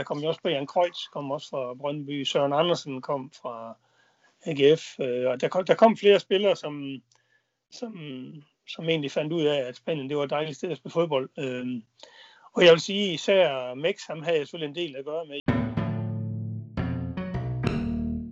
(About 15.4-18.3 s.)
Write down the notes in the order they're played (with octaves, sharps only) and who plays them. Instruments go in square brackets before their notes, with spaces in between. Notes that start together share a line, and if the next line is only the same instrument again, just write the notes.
[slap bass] D2 A2 B3
A2 D3 F3
F2 B2
F#3
B1
D#1 D#2 A#3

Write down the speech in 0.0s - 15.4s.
Der kom jo også Brian Kreutz, kom også fra Brøndby. Søren Andersen kom fra AGF. Øh, og der kom, der kom flere spillere, som, som, som egentlig fandt ud af, at Spanien det var et dejligt sted at spille fodbold. Øh, og jeg vil sige, især Mex, ham havde jeg selvfølgelig en del at gøre med,